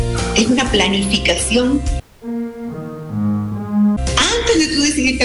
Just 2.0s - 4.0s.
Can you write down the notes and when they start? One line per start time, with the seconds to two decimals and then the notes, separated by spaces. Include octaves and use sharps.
2.23 A#3
2.71 D#3
3.09 G#2
3.54 G#3